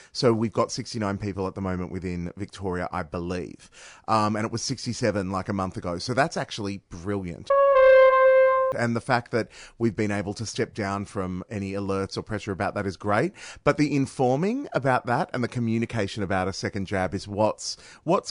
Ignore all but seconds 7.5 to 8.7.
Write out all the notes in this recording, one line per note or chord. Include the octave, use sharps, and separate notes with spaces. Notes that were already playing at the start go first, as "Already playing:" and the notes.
Already playing: C#5
C5
C5